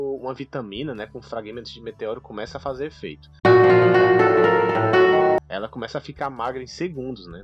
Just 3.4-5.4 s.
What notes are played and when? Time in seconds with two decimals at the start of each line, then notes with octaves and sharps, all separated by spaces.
3.45 A#2 F#4
3.64 F3
3.70 F4
3.82 F3
3.94 F#4
4.00 A#2
4.19 A2 A4
4.37 F3
4.44 A#4
4.56 F3
4.69 A4
4.75 A2
4.93 F#3 F#4
5.12 D#3